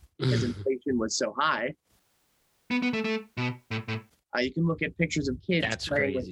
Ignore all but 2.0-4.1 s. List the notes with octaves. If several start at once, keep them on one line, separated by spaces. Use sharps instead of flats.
B3
B3
A3
A3
B2
A2
A2